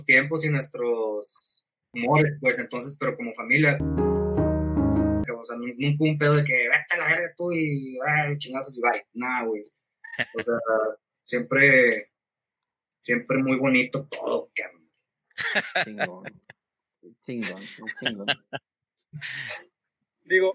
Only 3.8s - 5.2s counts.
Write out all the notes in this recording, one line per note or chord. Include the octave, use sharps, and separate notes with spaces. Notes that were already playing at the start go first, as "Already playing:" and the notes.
Already playing: D#2 C#3
F#3 G#4
D#2 D#4
G#2 C#4
D#4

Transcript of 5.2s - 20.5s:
que, o sea, nun- nunca un pedo de que vete a la verga tú y ay, chingazos y bye. Nah, güey. O sea, siempre, siempre muy bonito todo, cabrón. Chingón. Chingón, chingón. Digo,